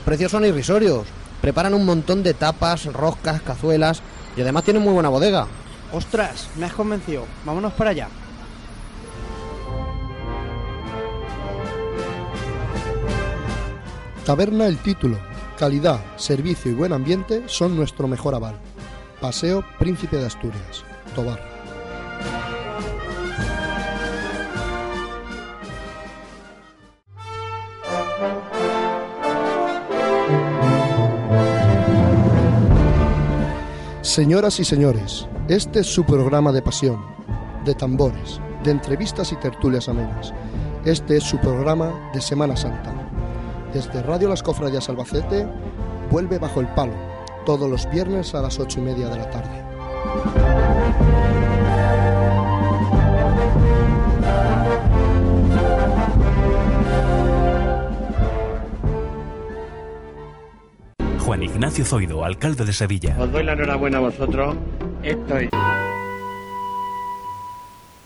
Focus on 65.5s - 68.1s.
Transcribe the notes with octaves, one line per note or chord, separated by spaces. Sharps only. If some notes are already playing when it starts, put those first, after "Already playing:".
G2 B4 A#5 B5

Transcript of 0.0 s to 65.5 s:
precios son irrisorios. Preparan un montón de tapas, roscas, cazuelas y además tienen muy buena bodega. Ostras, me has convencido. Vámonos para allá. Taberna El Título. Calidad, servicio y buen ambiente son nuestro mejor aval. Paseo Príncipe de Asturias, Tobar. Señoras y señores, este es su programa de pasión, de tambores, de entrevistas y tertulias amenas. Este es su programa de Semana Santa. Desde Radio Las Cofradías Albacete, vuelve bajo el palo, todos los viernes a las ocho y media de la tarde. Juan Ignacio Zoido, alcalde de Sevilla. Os doy la enhorabuena a vosotros. Esto es